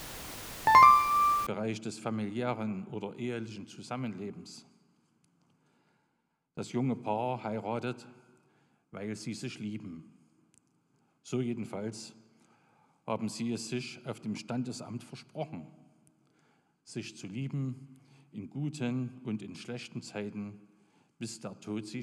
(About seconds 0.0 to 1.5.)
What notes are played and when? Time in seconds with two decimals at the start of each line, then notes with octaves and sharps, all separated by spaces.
0.67 A5
0.75 C6
0.83 D6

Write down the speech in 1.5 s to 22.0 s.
Bereich des familiären oder ehelichen Zusammenlebens. Das junge Paar heiratet, weil sie sich lieben. So jedenfalls haben sie es sich auf dem Standesamt versprochen, sich zu lieben in guten und in schlechten Zeiten, bis der Tod sie